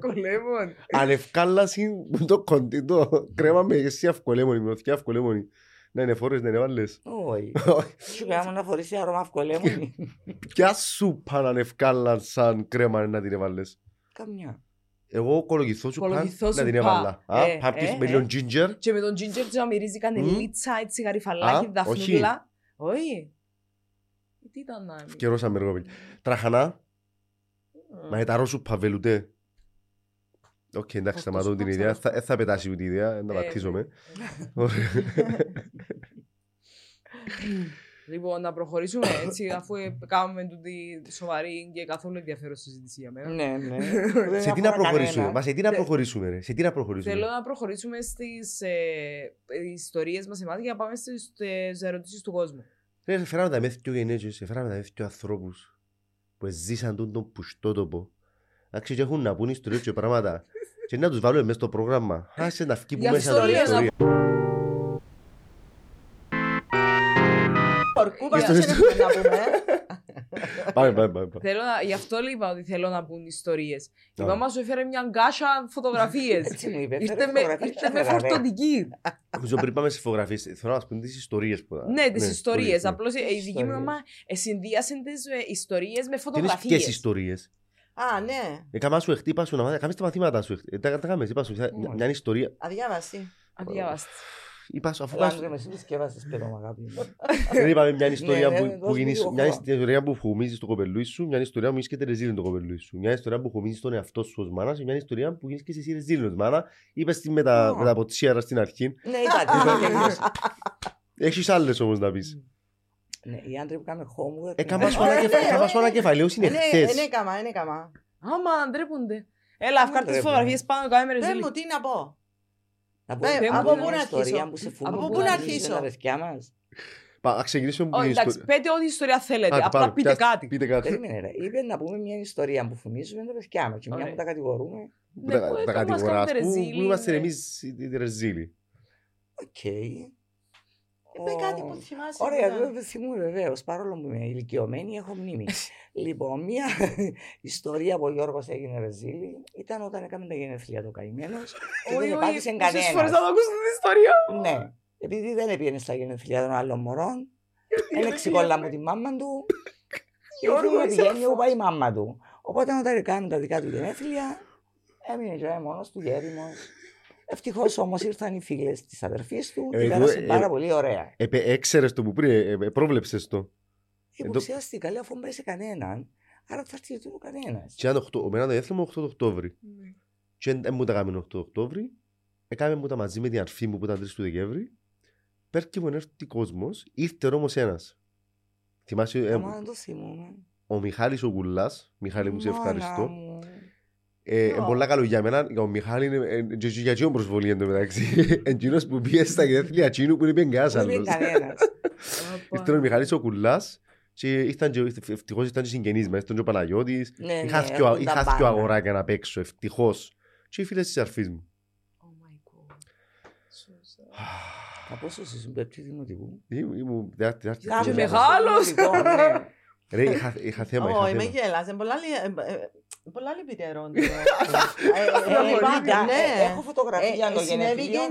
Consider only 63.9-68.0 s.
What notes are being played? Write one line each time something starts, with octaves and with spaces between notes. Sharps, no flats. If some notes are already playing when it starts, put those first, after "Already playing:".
B2 D3 D4 G4 A#4
E3 A3 C4
B2 G4 E5 F#5 A#5 D6 D7
G#2 C3 F3 G#4 A#4 C5
D3 B4 D#5 D#6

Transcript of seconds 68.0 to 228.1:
Χορκούπα, Ιστορίες. δεν έχουμε να πούμε. Πάμε, πάμε, πάμε. πάμε. Θέλω να, γι' αυτό είπα ότι θέλω να μπουν ιστορίες. Η Α. μάμα σου έφερε μια γκάσα φωτογραφίες. Έτσι μου είπε. Ήρθε φέρε με, φωτογραφίες ήρθε και με έφερα, ρε. φορτωτική. Νομίζω πριν πάμε στι φωτογραφίες, θέλω να μας πούν τις ιστορίες που Ναι, τις ιστορίες. ναι. Απλώς η δική μου Ιστορίες. μαμά ε, συνδύασε τις ιστορίες με Τι είναι φωτογραφίες. ποιες ιστορίες; Α, ναι. Έκανα σου εχτύπα σου να μάθεις, κάμε τα μαθήματα σου. Ε, Τα τα κάμε, είπα σου. μια- Μια ιστορία. Αδιάβαστη. Αδιάβαστη. Είπα σου, αφού Έλα, πας- Άντρε, με εσύ σκέφασες παιδό, αγάπη μου. Δεν είπαμε μια ιστορία Ναι, που- ναι, που δώσ' γίνεις- μου μια λίγο ιστορία που φουμίζεις το κοπελούι σου, μια ιστορία που γίνεις και ρεζίλιν το κοπελούι σου. Μια ιστορία που φουμίζεις τον εαυτό σου ως μάνας και μια ιστορία που γίνεις και εσύ ρεζίλιν ως μάνα. Είπες την με τα Α. με τα ποτσίαρα στην αρχή. Ναι, είπατε. τελείωσε. Έχεις άλλες όμως να πεις. Ναι, οι άντρες που κάνουν homework. Έκαμα σου ναι, ανακεφα- ναι, έκαμα σου ναι. ανακεφαλαίωση είναι Είναι χτες. είναι καμά, είναι καμά. Άμα ντρέπονται. Έλα, αυκάρ τι ντρέπονται. φωτογραφίες πάνω κάμε με Πες ρεζίλι. μου, τι να πω. Να Ε, πω- από να πω πού μια να ιστορία αρχίσω; που σε Από φουμίζουν πού να αρχίσω; τα παιδιά μας. Πα- Να ξεκινήσουμε που Όχι, είναι εντάξει, ιστορία. πείτε ό,τι ιστορία θέλετε. Άντε, Απλά πάμε, πείτε πιάστε- κάτι. Πείτε κάτι. Περίμενε ρε. Είπε να πούμε μια ιστορία που φουμίζουμε τα παιδιά μας. Και μια Ωραία. που τα κατηγορούμε. Που Ναι, τα- που Τα έκαμε, μας κατηγοράς κάνετε που ρεζίλι, που είμαστε ναι. εμείς οι- οι ρεζίλοι; Οκ. Είπε Ω, κάτι που θυμάσαι. Ωραία, που ήταν. βέβαια θυμούμαι βεβαίως. Παρόλο που είμαι ηλικιωμένη, έχω μνήμη. λοιπόν, μια ιστορία που ο Γιώργος έγινε ρεζίλι ήταν όταν έκαμε τα γενέθλια του καημένος. και δεν επάτησε πόσες φορές κανένα. θα το ακούσω την ιστορία. Ναι. Επειδή δεν πήγαινε στα γενέθλια των άλλων μωρών, δεν εξηκόλα μου τη μάμα του. Και Γιώργος, ήθελε να είσαι πηγαίνει όπου πάει η μάμα του. Οπότε όταν έκαμε τα δικά του γενέθλια, έμεινε και μόνος του γέριμος. Ευτυχώς όμως ήρθαν οι φίλες της αδερφής του Ε, και εγώ, πέρασε ε, πάρα πολύ ωραία. Επε- Έξερες το που πριν, ε, ε, πρόβλεψες το. Υποψιάστηκα, λέω αφού μπρέσει κανέναν, άρα θα έρθει του κανένας. Και αν οκτώ- εμένα το έθελα μου 8 το Οκτώβρη. Και δεν μου τα κάνουμε 8 Οκτώβρη. Έκαμε μου τα μαζί με την αρφή μου που ήταν 3 του Δεκέμβρη. Πέρκε μου έρθει κόσμος, ήρθε όμως ένας. Θυμάσαι, ε, Άμα δεν το θυμούμαι. ο Μιχάλης ο Γουλάς, Μιχάλη μου σε Μάνα ευχαριστώ. Μου. Ε, είναι πολλά καλό για μένα. Ο Μιχάλη είναι ε, και για εκείνον προσβολή εν τω μεταξύ. Εκείνος που πήγε στα γενέθλια εκείνου που είναι κανένας Δεν είναι άλλος. κανένας. Ήρθε ο Μιχάλης ο Κουλάς και ήρθαν και, ευτυχώς ήρθαν και συγγενείς μας. Ήρθαν και ο Παναγιώτης. Ναι, Είχα ναι, δυο- έχουν τα Είχα δυο πάντα. αγοράκια να παίξω, ευτυχώς. Και οι φίλες της αρφής μου. Oh my god. So sad. Τα πόσο ήσουν πέπτη δημοτικού. Ήμουν- ήμουν τετάρτη- τετάρτη- Κάποιο τετάρτη. μεγάλος. Δημοτικό, ναι. Ρε, είχα- είχα θέμα, είχα Όχι, με θέμα. γέλας. Είναι πολλά λι- ε, ε, πολλά λυπητερό. Ε, Λίτα, ε, Έχω φωτογραφία Ε, των συνέβη γενεθλίων.